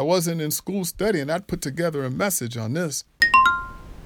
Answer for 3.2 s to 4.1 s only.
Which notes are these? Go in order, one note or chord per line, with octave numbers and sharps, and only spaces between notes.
A#6
C6
F6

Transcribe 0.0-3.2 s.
wasn't in school studying, I'd put together a message on this.